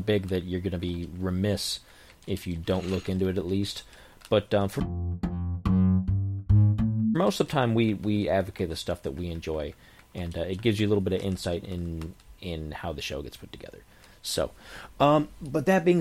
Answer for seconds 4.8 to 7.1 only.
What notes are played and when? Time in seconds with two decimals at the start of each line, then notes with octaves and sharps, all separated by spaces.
4.81 F2
5.23 F2
5.65 F#2
6.08 G2
6.49 G#2
6.78 A2